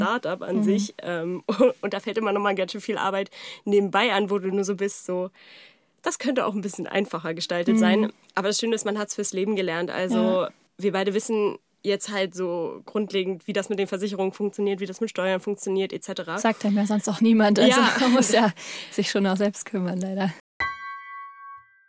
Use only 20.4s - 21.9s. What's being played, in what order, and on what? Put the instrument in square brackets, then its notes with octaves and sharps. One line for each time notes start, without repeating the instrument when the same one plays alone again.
[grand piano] C#6 G6 B6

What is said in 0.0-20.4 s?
Startup an mhm. sich. Ähm, und da fällt immer noch mal ganz schön viel Arbeit nebenbei an, wo du nur so bist, so das könnte auch ein bisschen einfacher gestaltet mhm. sein. Aber das Schöne ist, man hat es fürs Leben gelernt. Also ja. wir beide wissen jetzt halt so grundlegend, wie das mit den Versicherungen funktioniert, wie das mit Steuern funktioniert, etc. Sagt einem ja sonst auch niemand. Also ja. man muss ja sich schon auch selbst kümmern, leider.